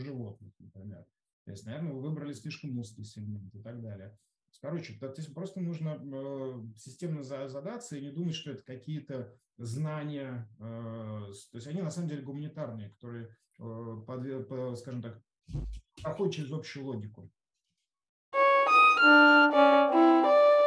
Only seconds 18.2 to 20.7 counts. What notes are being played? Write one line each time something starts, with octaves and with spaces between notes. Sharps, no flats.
C#5
D#6
D4 F6
C#4 D5
C4 E4
D5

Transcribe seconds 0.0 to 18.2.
животных, например. То есть, наверное, вы выбрали слишком узкий сегмент и так далее. Короче, то есть просто нужно э, системно задаться и не думать, что это какие-то знания, э, то есть они на самом деле гуманитарные, которые, э, скажем так, проходят через общую логику